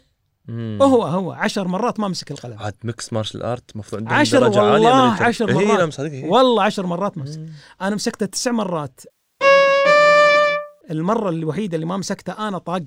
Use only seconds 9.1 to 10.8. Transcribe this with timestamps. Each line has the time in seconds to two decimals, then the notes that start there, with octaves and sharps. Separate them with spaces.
9.42 C#5
9.86 D5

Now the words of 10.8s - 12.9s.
المرة الوحيدة اللي ما مسكتها أنا طاقة